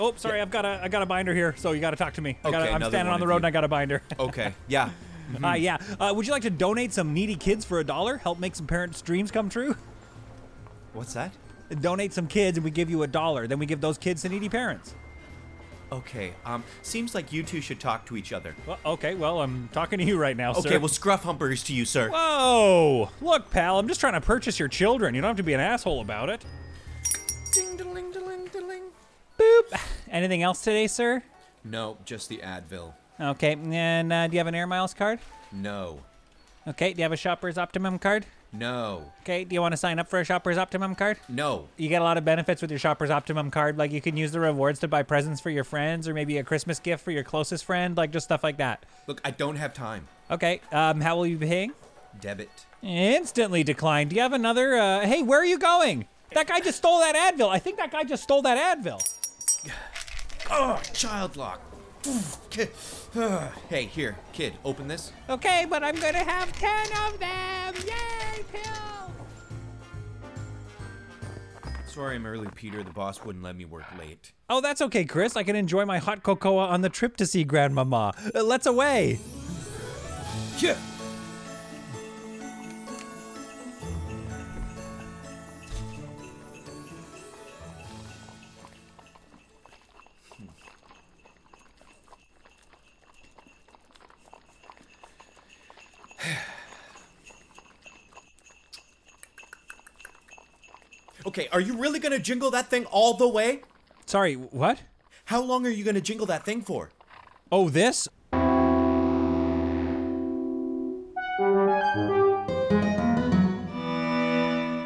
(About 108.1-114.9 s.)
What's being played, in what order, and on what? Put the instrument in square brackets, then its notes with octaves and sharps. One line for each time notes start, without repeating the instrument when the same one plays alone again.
[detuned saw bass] E2 [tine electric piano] C4 E4 F#4
[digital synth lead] F#5
G3
G3
G#5
G6
G#2
G4
[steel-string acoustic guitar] C5
G#3
D#5
D#2
B3
F#3
[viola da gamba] E3 B3 D5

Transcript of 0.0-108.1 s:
Oh, sorry. I've got a I got a binder here, so you got to talk to me. I gotta, Okay, I'm another standing one on the of road you. and I got a binder. Okay, yeah. Uh, yeah. Uh, would you like to donate some needy kids for a dollar? Help make some parents' dreams come true? What's that? donate some kids and we give you a dollar. Then we give those kids to needy parents. Okay, um, seems like you two should talk to each other. Well, okay, well, I'm talking to you right now, sir. Okay, well, scruff humpers to you, sir. Whoa! Look, pal, I'm just trying to purchase your children. You don't have to be an asshole about it. Ding, ding, ding, ding. Boop. Anything else today, sir? No, just the Advil. Okay, and uh, do you have an Air Miles card? No. Okay, do you have a Shoppers Optimum card? No. Okay, do you want to sign up for a Shoppers Optimum card? No. You get a lot of benefits with your Shoppers Optimum card, like you can use the rewards to buy presents for your friends or maybe a Christmas gift for your closest friend, like just stuff like that. Look, I don't have time. Okay, um, how will you be paying? Debit. Instantly declined. Do you have another? Uh, hey, where are you going? That guy just stole that Advil. I think that guy just stole that Advil. Oh, child lock. hey, here, kid, open this. Okay, but I'm gonna have ten of them. Yay, pill! Sorry I'm early, Peter. The boss wouldn't let me work late. Oh, that's okay, Chris. I can enjoy my hot cocoa on the trip to see Grandmama. Uh, let's away. Yeah. Okay, are you really gonna jingle that thing all the way? Sorry, what? How long are you gonna jingle that thing for? Oh, this?